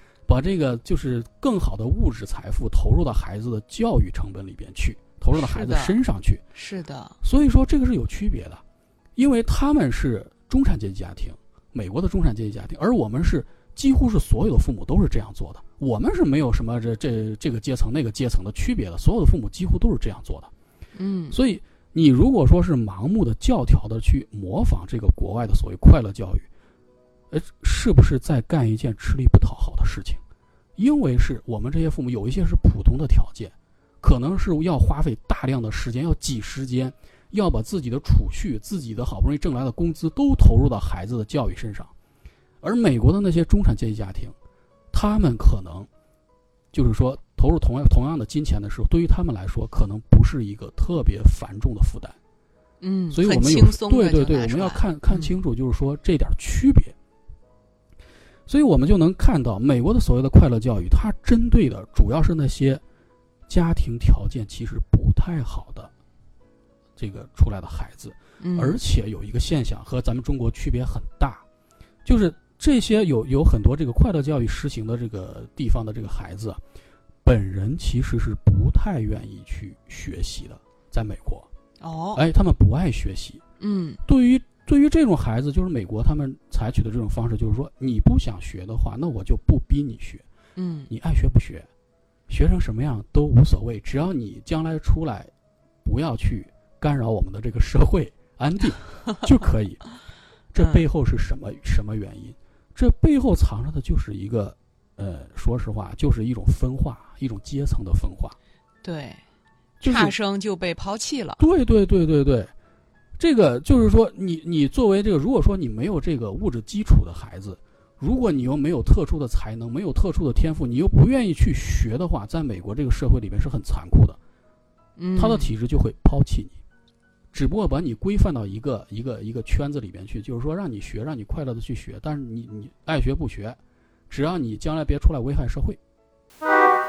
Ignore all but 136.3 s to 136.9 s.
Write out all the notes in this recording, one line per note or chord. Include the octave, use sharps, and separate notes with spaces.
D#4 F#4 G4 B4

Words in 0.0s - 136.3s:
把这个就是更好的物质财富投入到孩子的教育成本里边去，投入到孩子身上去。是的，所以说这个是有区别的，因为他们是中产阶级家庭，美国的中产阶级家庭，而我们是几乎是所有的父母都是这样做的，我们是没有什么这这这个阶层那个阶层的区别的，所有的父母几乎都是这样做的。嗯所以你如果说是盲目的教条的去模仿这个国外的所谓快乐教育，呃，是不是在干一件吃力不讨好的事情？因为是我们这些父母有一些是普通的条件，可能是要花费大量的时间，要挤时间，要把自己的储蓄、自己的好不容易挣来的工资都投入到孩子的教育身上，而美国的那些中产阶级家庭，他们可能就是说投入同样同样的金钱的时候，对于他们来说，可能不是一个特别繁重的负担。嗯，所以我们有对对对，我们要看看嗯清楚，就是说这点区别。所以我们就能看到，美国的所谓的快乐教育，它针对的主要是那些家庭条件其实不太好的这个出来的孩子，嗯。而且有一个现象和咱们中国区别很大，就是这些有有很多这个快乐教育实行的这个地方的这个孩子，啊本人其实是不太愿意去学习的，在美国，哦，哎，他们不爱学习。嗯。对于对于这种孩子，就是美国他们采取的这种方式，就是说你不想学的话，那我就不逼你学，嗯。你爱学不学，学成什么样都无所谓，只要你将来出来，不要去干扰我们的这个社会安定就可以。这嗯背后是什么什么原因？这背后藏着的就是一个，呃，说实话，就是一种分化，一种阶层的分化。对，差生就被抛弃了。对对对对对，这个就是说你，你作为这个，如果说你没有这个物质基础的孩子，如果你又没有特殊的才能，没有特殊的天赋，你又不愿意去学的话，在美国这个社会里面是很残酷的，嗯，他的体制就会抛弃你，只不过把你规范到一个一个一个圈子里边去，就是说让你学，让你快乐的去学，但是你你爱学不学，只要你将来别出来危害社会，